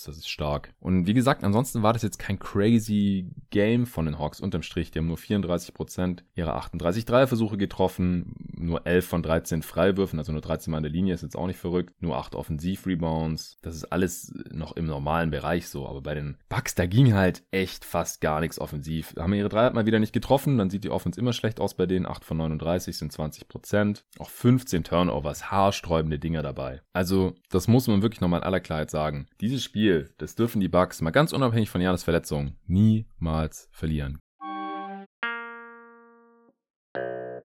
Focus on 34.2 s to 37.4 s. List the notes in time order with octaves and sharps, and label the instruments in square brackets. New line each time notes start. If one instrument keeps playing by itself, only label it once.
[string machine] G3 [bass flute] D#4 [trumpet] G5 [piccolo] C#6
[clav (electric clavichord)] A#3
B1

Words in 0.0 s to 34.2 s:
Das ist stark. Und wie gesagt, ansonsten war das jetzt kein crazy Game von den Hawks unterm Strich. Die haben nur 34 Prozent ihrer 38 Dreierversuche getroffen, nur 11 von 13 Freiwürfen, also nur 13 Mal in der Linie, ist jetzt auch nicht verrückt. Nur 8 Offensiv-Rebounds. Das ist alles noch im normalen Bereich so. Aber bei den Bucks, da ging halt echt fast gar nichts offensiv. Haben ihre drei mal wieder nicht getroffen. Dann sieht die Offense immer schlecht aus bei denen. 8 von 39 sind 20 Prozent. Auch 15 Turnovers, haarsträubende Dinger dabei. Also, das muss man wirklich nochmal in aller Klarheit sagen. Dieses Spiel, das dürfen die Bucks mal ganz unabhängig von Janis Verletzung niemals verlieren.